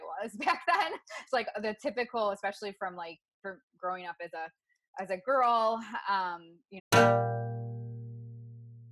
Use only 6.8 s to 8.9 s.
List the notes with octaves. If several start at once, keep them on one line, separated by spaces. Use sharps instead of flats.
A#2 G3